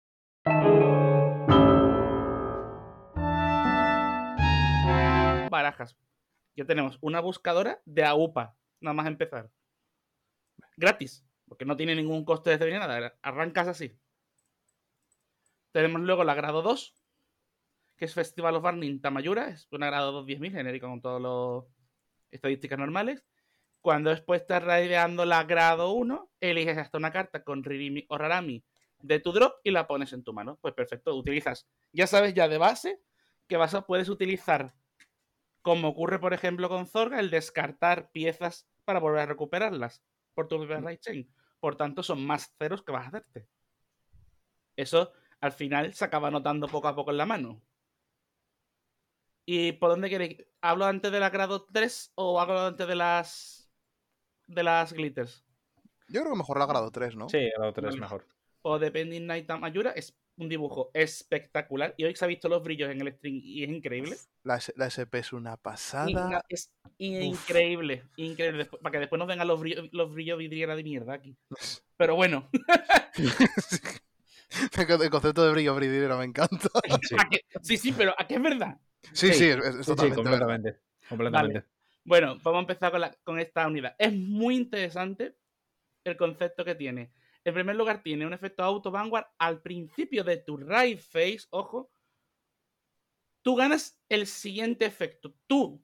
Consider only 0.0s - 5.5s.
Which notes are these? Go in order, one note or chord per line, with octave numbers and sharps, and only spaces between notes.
D#3 E5 A5
D3 E3 G#3 G#4
C5 C#5 G#5
D#1 A1 B5 E6 G7
E2 D4 E5 A5
F#3 B3
D#2 D3 G#5 A#5
C4 E4 F#4 A5